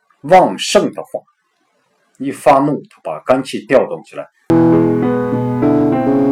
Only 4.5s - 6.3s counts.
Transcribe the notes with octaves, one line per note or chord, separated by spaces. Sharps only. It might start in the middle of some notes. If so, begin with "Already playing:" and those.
Already playing: B2 E3 G#3
G#3
B3
B2
D3 E4
C4
C#3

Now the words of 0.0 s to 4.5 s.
旺盛的话，一发怒，他把肝气调动起来，